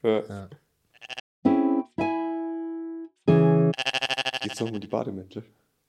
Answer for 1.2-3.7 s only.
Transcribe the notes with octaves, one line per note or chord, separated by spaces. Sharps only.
C4 C#4 E4 G#4
E4 E5 G#5
C#3 E3 C#4 G#4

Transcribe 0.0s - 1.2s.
Ja. ja.